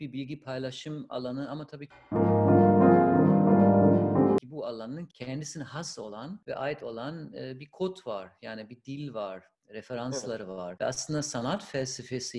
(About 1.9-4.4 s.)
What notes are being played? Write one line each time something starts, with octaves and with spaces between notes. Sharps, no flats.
G#2 F3 A#3
G2 D3 F3 A#3 F4
F3 C4 F4 G#4
G2 D#3 A#3 D4
G#2 G3 A#3 D4 F4
D3 F3 A#3 D#4
D3 G#3 C4 G4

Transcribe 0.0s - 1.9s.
bir bilgi paylaşım alanı ama tabii